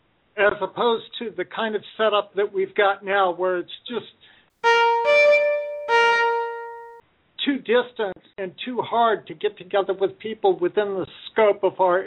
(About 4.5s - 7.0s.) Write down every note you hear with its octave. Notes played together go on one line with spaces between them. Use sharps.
A#4
D5
A#4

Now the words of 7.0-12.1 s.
too distant and too hard to get together with people within the scope of our